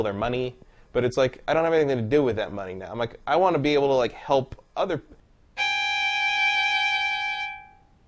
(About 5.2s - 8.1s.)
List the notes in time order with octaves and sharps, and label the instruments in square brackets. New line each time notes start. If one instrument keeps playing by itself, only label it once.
[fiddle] G5 G#5